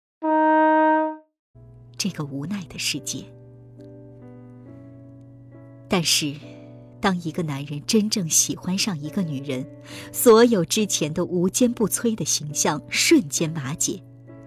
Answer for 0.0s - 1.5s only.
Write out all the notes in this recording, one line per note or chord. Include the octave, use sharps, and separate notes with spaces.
D#4